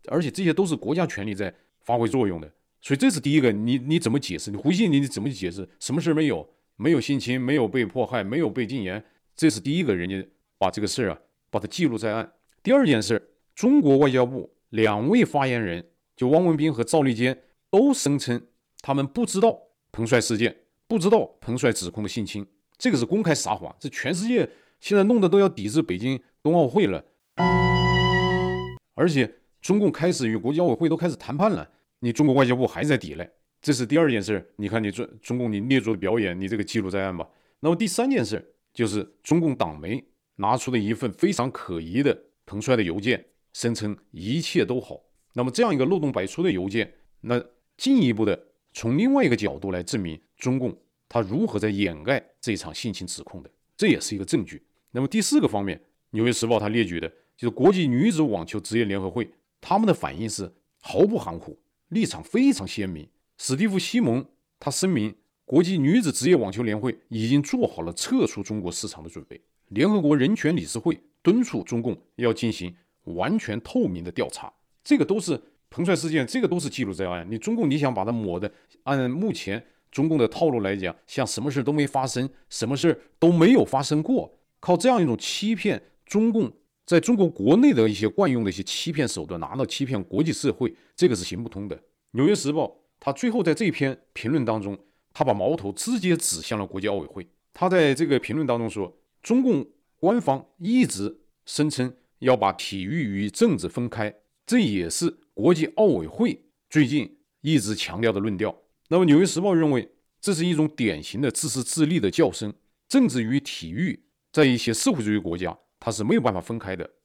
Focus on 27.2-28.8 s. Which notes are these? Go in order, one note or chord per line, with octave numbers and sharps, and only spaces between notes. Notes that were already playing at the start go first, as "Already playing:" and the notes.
B1 F3 F#3 F5 A5 B5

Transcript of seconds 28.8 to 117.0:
而且中共开始与国际奥委会都开始谈判了，你中国外交部还在抵赖，这是第二件事。你看你中中共你捏造的表演，你这个记录在案吧。那么第三件事就是中共党媒拿出了一份非常可疑的彭帅的邮件，声称一切都好。那么这样一个漏洞百出的邮件，那进一步的从另外一个角度来证明中共他如何在掩盖这场性侵指控的，这也是一个证据。那么第四个方面，《纽约时报》他列举的就是国际女子网球职业联合会，他们的反应是毫不含糊，立场非常鲜明。史蒂夫·西蒙他声明，国际女子职业网球联会已经做好了撤出中国市场的准备。联合国人权理事会敦促中共要进行完全透明的调查。这个都是彭帅事件，这个都是记录在案。你中共你想把它抹的，按目前中共的套路来讲，像什么事都没发生，什么事都没有发生过，靠这样一种欺骗中共，在中国国内的一些惯用的一些欺骗手段，拿到欺骗国际社会，这个是行不通的。《纽约时报》他最后在这篇评论当中，他把矛头直接指向了国际奥委会。他在这个评论当中说，中共官方一直声称要把体育与政治分开，这也是国际奥委会最近一直强调的论调。那么，《纽约时报》认为这是一种典型的自私自利的叫声。政治与体育在一些社会主义国家，它是没有办法分开的。